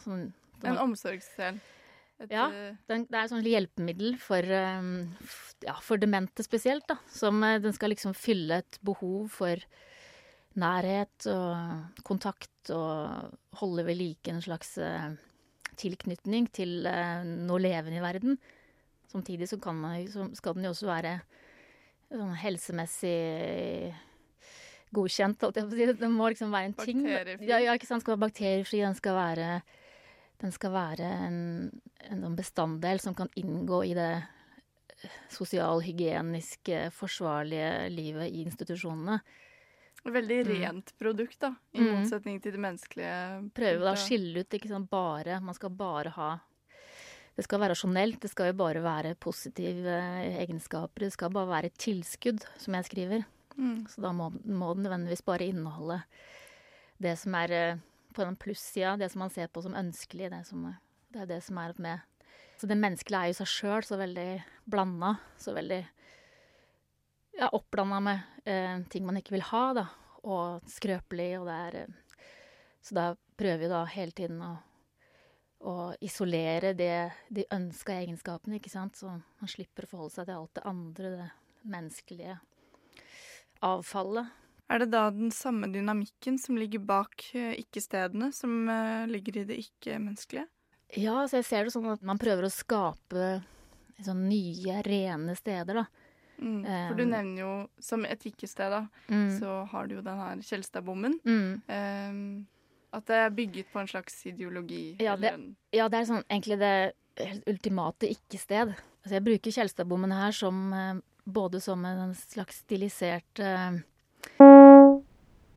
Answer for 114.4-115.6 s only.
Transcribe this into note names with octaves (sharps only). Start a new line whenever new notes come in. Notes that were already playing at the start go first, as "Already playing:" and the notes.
Already playing: C#4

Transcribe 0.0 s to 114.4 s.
Som, En omsorgssel. Et, Ja. eh, Den, det er et sånt hjelpemiddel for, eh, ja, for demente spesielt, da. Som eh, den skal liksom fylle et behov for nærhet og kontakt og holde ved like en slags tilknytning til noe levende i verden. Samtidig så, kan man, så skal den jo også være sånn helsemessig godkjent, holdt jeg på å si. Den må liksom være en ting. Bakteriefri. Ja, ja, ikke sant. Den skal være bakteriefri. Den skal være den skal være en, en bestanddel som kan inngå i det sosialhygieniske, forsvarlige livet i institusjonene. veldig Mm. rent produkt, da. I Mm. motsetning til det menneskelige. Prøve da å skille ut, ikke sånn bare Man skal bare ha Det skal være rasjonelt, det skal jo bare være positive egenskaper. Det skal bare være et tilskudd, som jeg skriver. Mm. Så da må, må den nødvendigvis bare inneholde det som er eh, på den plussida, det som man ser på som ønskelig. Det, som, det er det som er med Så det menneskelige er jo seg sjøl så veldig blanda. Så veldig ja, oppblanda med eh, ting man ikke vil ha, da. Og skrøpelig, og det er eh, Så da prøver vi da hele tiden å, å isolere det, de ønska egenskapene, ikke sant. Så man slipper å forholde seg til alt det andre, det menneskelige avfallet. Er det da den samme dynamikken som ligger bak eh, ikke-stedene, som eh, ligger i det ikke-menneskelige? Ja, så jeg ser det sånn at man prøver å skape sånn nye, rene steder, da. Mm. For du Um, nevner jo som et ikke-sted, da, Mm. så har du jo den her Kjelstadbommen. Mm. Um, at det er bygget på en slags ideologi. Ja, det- Ja, det er sånn egentlig det ultimate ikke-sted. Altså jeg bruker Kjelstadbommen her som eh, både som en slags stilisert eh,